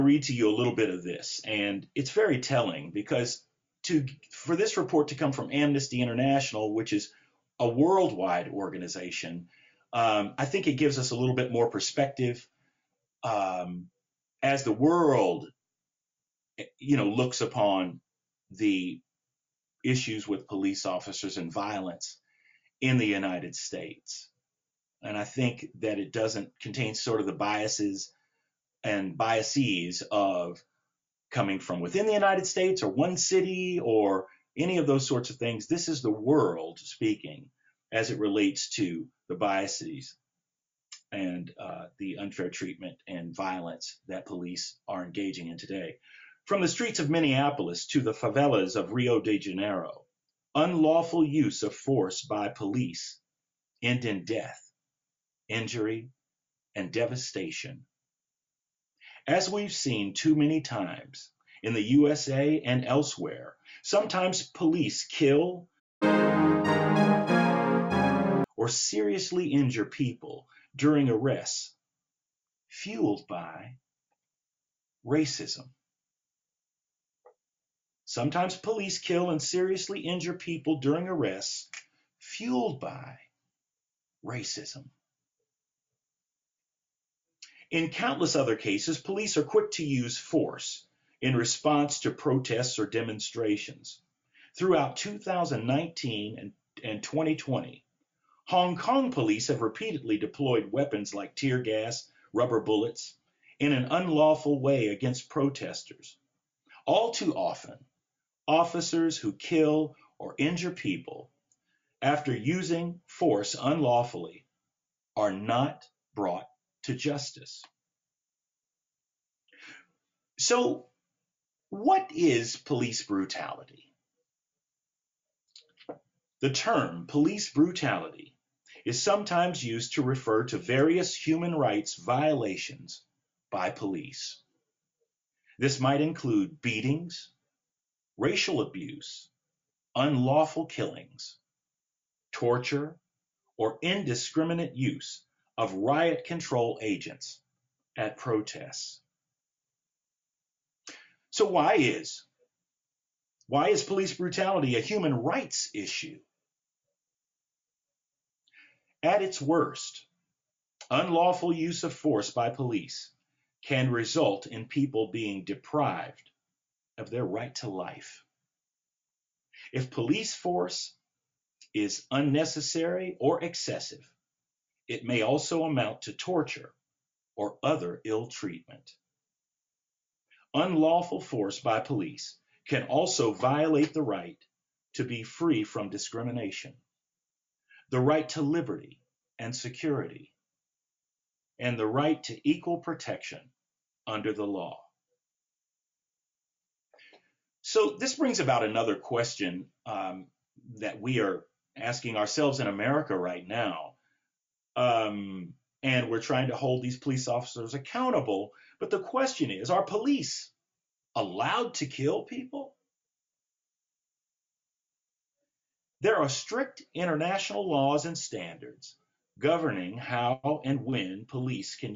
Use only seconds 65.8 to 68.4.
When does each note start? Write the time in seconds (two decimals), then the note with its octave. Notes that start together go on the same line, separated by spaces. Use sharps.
66.01 F2 D#3 G#3 D#4 C5
66.64 G2 D#3 G#3 A#5
66.95 G#5
67.27 C#3 F3 A#3 G#5
67.90 F2 C#3 G3 G#5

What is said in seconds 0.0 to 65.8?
read to you a little bit of this, and it's very telling because to for this report to come from Amnesty International, which is a worldwide organization, um, I think it gives us a little bit more perspective um, as the world, you know, looks upon the issues with police officers and violence in the United States. And I think that it doesn't contain sort of the biases and biases of coming from within the United States or one city or any of those sorts of things. This is the world speaking as it relates to the biases and uh, the unfair treatment and violence that police are engaging in today. From the streets of Minneapolis to the favelas of Rio de Janeiro, unlawful use of force by police end in death, injury, and devastation. As we've seen too many times in the USA and elsewhere, sometimes police kill